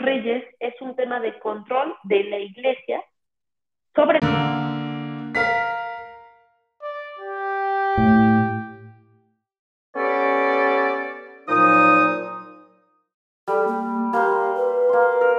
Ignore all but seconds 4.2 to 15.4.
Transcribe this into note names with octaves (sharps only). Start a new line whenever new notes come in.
D3 A#3
A#4 F5 B6
D5
G4
A2
B3 C#4 G4 A4 D5
A#2 F3 F#3 D#4 D#6
G3 A4
A#3
A#3 G4 C5
B4
A#3 C6
A#4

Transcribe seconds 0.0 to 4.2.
reyes es un tema de control de la iglesia sobre